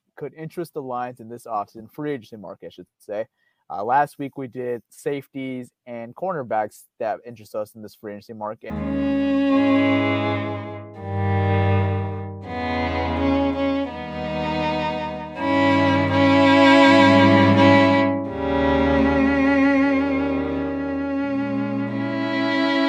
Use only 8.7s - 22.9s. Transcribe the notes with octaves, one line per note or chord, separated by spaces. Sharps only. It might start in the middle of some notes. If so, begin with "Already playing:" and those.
Already playing: D#2 D#3 G#3
C#4
G#2 E3 G#3
G2 D#3 G3
E2 C#3 G#3 B3
C#4
C#4
D#2 D#3 G3 B3 D#4
G2 D#3 G3 C#4 E4
C#4 E4
G#2 E3 G3
C#4 E4
D#2 C#3 G3 C#4
E2 D#3 G3
C#4
A#2 G#3
C#4 E4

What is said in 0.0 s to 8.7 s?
could interest the Lions in this offseason, free agency market, I should say. Uh, last week we did safeties and cornerbacks that interest us in this free agency market.